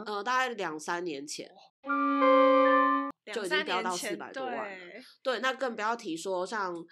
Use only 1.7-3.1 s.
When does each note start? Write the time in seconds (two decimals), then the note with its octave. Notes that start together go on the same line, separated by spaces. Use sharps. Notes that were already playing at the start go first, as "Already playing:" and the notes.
1.89 C#4 D6 F6
2.21 C5
2.65 C6 A6